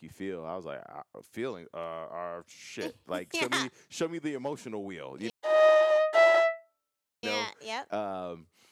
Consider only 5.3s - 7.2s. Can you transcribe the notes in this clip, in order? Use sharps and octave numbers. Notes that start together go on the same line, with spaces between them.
D#5
E5